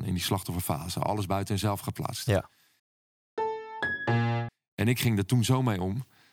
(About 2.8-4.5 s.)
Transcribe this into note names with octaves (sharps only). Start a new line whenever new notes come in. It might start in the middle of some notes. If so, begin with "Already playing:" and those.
A4
G#6
A#2